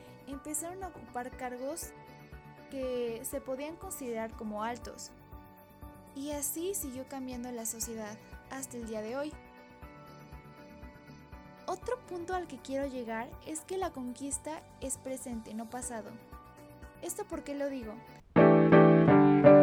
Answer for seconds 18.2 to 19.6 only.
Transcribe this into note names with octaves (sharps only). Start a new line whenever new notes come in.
E3 A3 D4 G4
E3 A3 D4 G4
D3 G3 D4
D3 G3 D4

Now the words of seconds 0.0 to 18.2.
empezaron a ocupar cargos que se podían considerar como altos. Y así siguió cambiando la sociedad hasta el día de hoy. Otro punto al que quiero llegar es que la conquista es presente, no pasado. ¿Esto por qué lo digo?